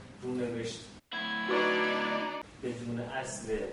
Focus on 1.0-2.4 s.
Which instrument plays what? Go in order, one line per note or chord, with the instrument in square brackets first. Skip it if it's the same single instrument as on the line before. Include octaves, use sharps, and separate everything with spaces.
[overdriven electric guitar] D2 E4 [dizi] G#6
[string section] D4 D#4 D5 [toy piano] F#4 B4 C#6